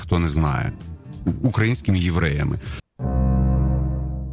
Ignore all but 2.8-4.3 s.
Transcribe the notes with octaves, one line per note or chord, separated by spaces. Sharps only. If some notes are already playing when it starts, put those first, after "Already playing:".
C2 D#3